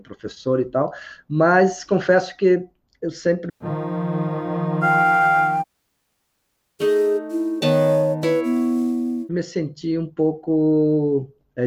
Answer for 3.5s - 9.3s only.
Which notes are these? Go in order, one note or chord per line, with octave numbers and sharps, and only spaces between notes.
D#3 F3
F5 G5
A3 D#4 G#4
E4
D#3 B3 C#5 A5
E4 B4 C#5
B3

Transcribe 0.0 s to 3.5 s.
professor e tal, mas confesso que eu sempre